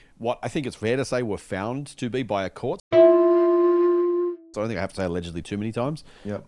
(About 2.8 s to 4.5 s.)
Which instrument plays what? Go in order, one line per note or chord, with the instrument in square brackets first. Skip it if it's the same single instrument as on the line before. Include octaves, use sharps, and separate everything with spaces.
[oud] E4 [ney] F4